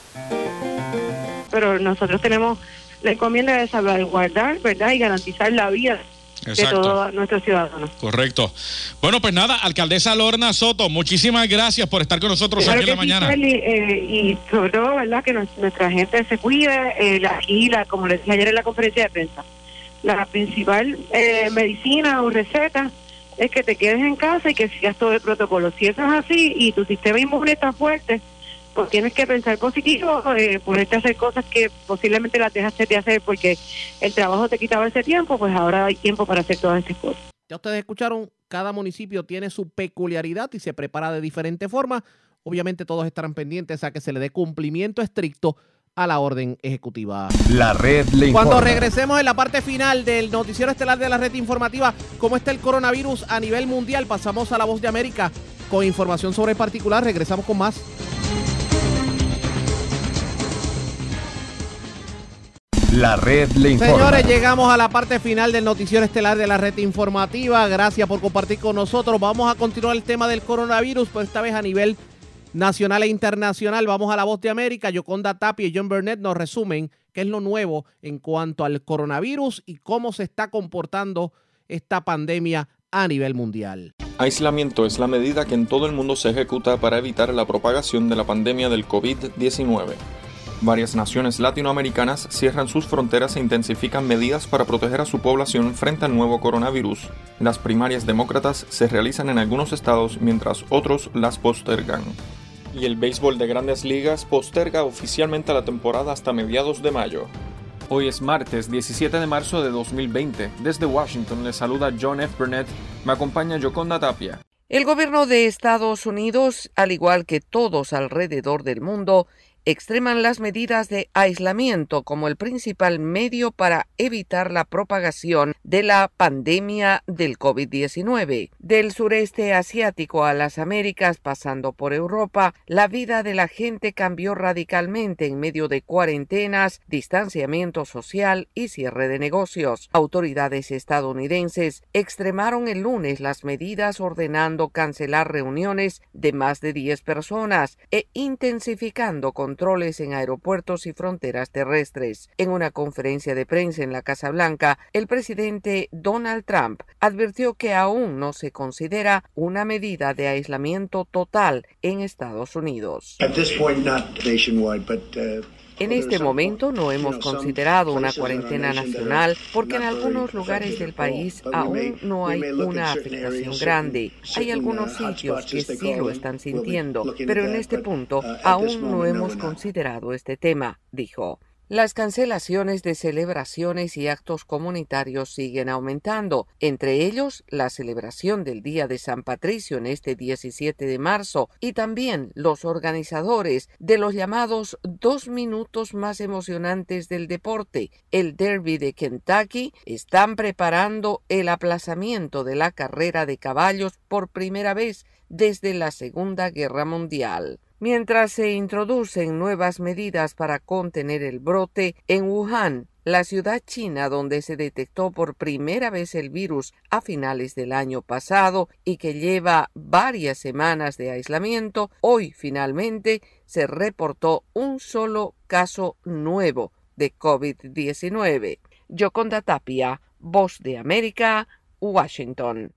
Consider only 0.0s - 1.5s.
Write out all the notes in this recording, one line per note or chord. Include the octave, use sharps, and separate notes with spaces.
C3
G3 A#3 D#4 G4
F3
C4 F4
C3
F3 A#3
C3
F3 C4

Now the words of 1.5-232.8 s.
pero nosotros tenemos la encomienda de salvaguardar, ¿verdad? Y garantizar la vida de todos nuestros ciudadanos. Correcto. Bueno, pues nada, alcaldesa Lorna Soto, muchísimas gracias por estar con nosotros Claro aquí en la sí, mañana. Charlie, eh, y sobre todo, ¿verdad? Que nos- nuestra gente se cuide. Eh, la, aquí, la, como les dije ayer en la conferencia de prensa, la principal eh, medicina o receta es que te quedes en casa y que sigas todo el protocolo. Si eso es así y tu sistema inmune está fuerte, pues tienes que pensar positivo, eh, ponerte a hacer cosas que posiblemente las dejaste de hacer porque el trabajo te quitaba ese tiempo, pues ahora hay tiempo para hacer todas estas cosas. Ya ustedes escucharon, cada municipio tiene su peculiaridad y se prepara de diferente forma. Obviamente todos estarán pendientes a que se le dé cumplimiento estricto a la orden ejecutiva. La red le informa. Cuando regresemos en la parte final del noticiero estelar de la red informativa, cómo está el coronavirus a nivel mundial, pasamos a la voz de América con información sobre el particular. Regresamos con más. La red le informa. Señores, llegamos a la parte final del noticiero estelar de la red informativa. Gracias por compartir con nosotros. Vamos a continuar el tema del coronavirus, pero esta vez a nivel nacional e internacional. Vamos a la voz de América. Yoconda Tapia y John Burnett nos resumen qué es lo nuevo en cuanto al coronavirus y cómo se está comportando esta pandemia a nivel mundial. Aislamiento es la medida que en todo el mundo se ejecuta para evitar la propagación de la pandemia del COVID-19. Varias naciones latinoamericanas cierran sus fronteras e intensifican medidas para proteger a su población frente al nuevo coronavirus. Las primarias demócratas se realizan en algunos estados mientras otros las postergan. Y el béisbol de grandes ligas posterga oficialmente la temporada hasta mediados de mayo. Hoy es martes 17 de marzo de 2020. Desde Washington les saluda John F. Burnett. Me acompaña Yoconda Tapia. El gobierno de Estados Unidos, al igual que todos alrededor del mundo, extreman las medidas de aislamiento como el principal medio para evitar la propagación de la pandemia del COVID-19. Del sureste asiático a las Américas, pasando por Europa, la vida de la gente cambió radicalmente en medio de cuarentenas, distanciamiento social y cierre de negocios. Autoridades estadounidenses extremaron el lunes las medidas ordenando cancelar reuniones de más de 10 personas e intensificando controles en aeropuertos y fronteras terrestres. En una conferencia de prensa en la Casa Blanca, el presidente Donald Trump advirtió que aún no se considera una medida de aislamiento total en Estados Unidos. At this point, not nationwide, but uh, En este momento no hemos considerado una cuarentena nacional porque en algunos lugares del país aún no hay una afectación grande. Hay algunos sitios que sí lo están sintiendo, pero en este punto aún no hemos considerado este tema, dijo. Las cancelaciones de celebraciones y actos comunitarios siguen aumentando, entre ellos la celebración del Día de San Patricio en este 17 de marzo y también los organizadores de los llamados dos minutos más emocionantes del deporte, el Derby de Kentucky, están preparando el aplazamiento de la carrera de caballos por primera vez desde la Segunda Guerra Mundial. Mientras se introducen nuevas medidas para contener el brote en Wuhan, la ciudad china donde se detectó por primera vez el virus a finales del año pasado y que lleva varias semanas de aislamiento, hoy finalmente se reportó un solo caso nuevo de COVID-19. Yoconda Tapia, Voz de América, Washington.